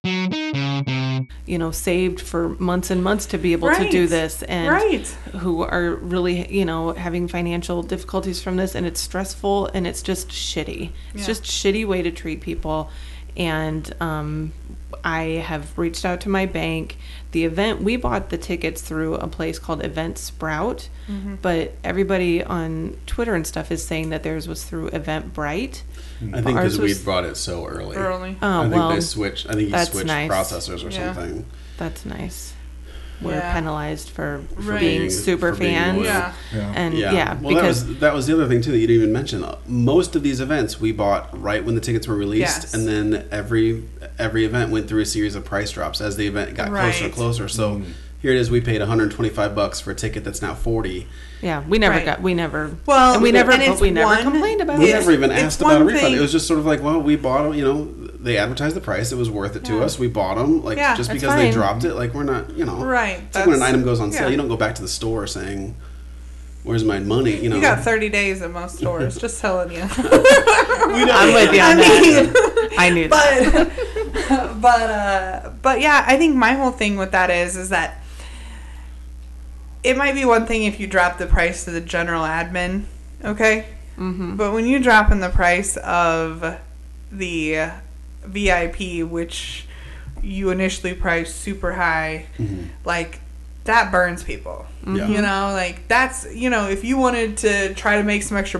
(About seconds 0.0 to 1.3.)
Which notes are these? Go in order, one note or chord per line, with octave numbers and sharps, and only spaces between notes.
F#3
D#4
C#3
C3